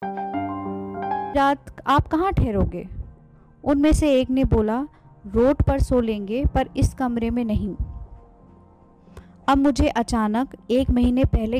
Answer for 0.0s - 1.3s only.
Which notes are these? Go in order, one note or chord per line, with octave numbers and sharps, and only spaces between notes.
G3 G5
G5
G2 F5
C6
G3
G3 F5
G5
G#5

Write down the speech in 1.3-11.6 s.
रात आप कहाँ ठहरोगे? उनमें से एक ने बोला, रोड पर सो लेंगे, पर इस कमरे में नहीं। अब मुझे अचानक एक महीने पहले